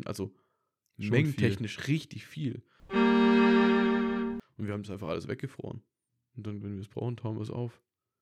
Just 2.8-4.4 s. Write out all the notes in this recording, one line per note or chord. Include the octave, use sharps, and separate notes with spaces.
G3 A#3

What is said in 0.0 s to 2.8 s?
Also Schon mengentechnisch richtig viel.